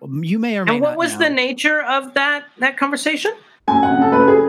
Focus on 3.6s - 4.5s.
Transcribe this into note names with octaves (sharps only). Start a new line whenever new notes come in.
F#2 G#5
F#5
C#3
A4
F#2 B4
G#4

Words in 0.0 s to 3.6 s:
You may or may And what was know. the nature of that that conversation?